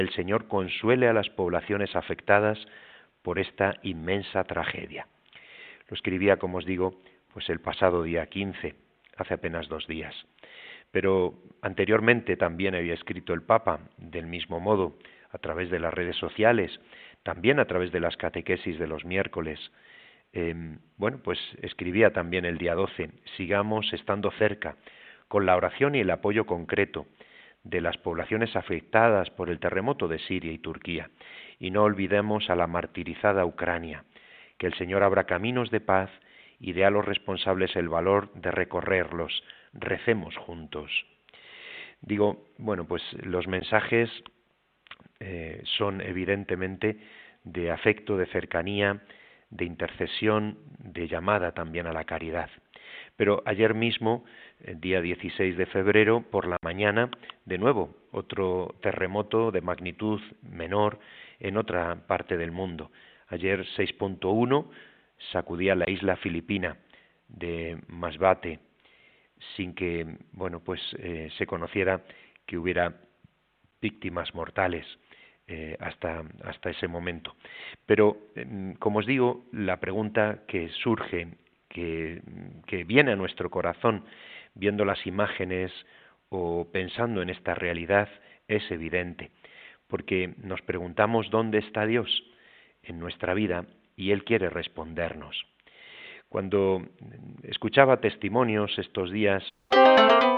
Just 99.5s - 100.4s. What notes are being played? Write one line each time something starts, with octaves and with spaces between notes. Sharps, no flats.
C4 G4
D#4
A3
A#3
B3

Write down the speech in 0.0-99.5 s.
el Señor consuele a las poblaciones afectadas por esta inmensa tragedia. Lo escribía, como os digo, pues el pasado día 15, hace apenas dos días. Pero anteriormente también había escrito el Papa, del mismo modo, a través de las redes sociales, también a través de las catequesis de los miércoles. Em, bueno, pues escribía también el día 12, sigamos estando cerca, con la oración y el apoyo concreto de las poblaciones afectadas por el terremoto de Siria y Turquía, y no olvidemos a la martirizada Ucrania, que el Señor abra caminos de paz y dé a los responsables el valor de recorrerlos, recemos juntos. Digo, bueno, pues los mensajes eh, son evidentemente de afecto, de cercanía, de intercesión, de llamada también a la caridad. Pero ayer mismo, día 16 de febrero, por la mañana, de nuevo, otro terremoto de magnitud menor en otra parte del mundo. Ayer 6.1 sacudía la isla filipina de Masbate, sin que, bueno, pues eh, se conociera que hubiera víctimas mortales. Eh, hasta, hasta ese momento. Pero, em, como os digo, la pregunta que surge, que, que viene a nuestro corazón viendo las imágenes o pensando en esta realidad, es evidente, porque nos preguntamos dónde está Dios en nuestra vida y Él quiere respondernos. Cuando escuchaba testimonios estos días,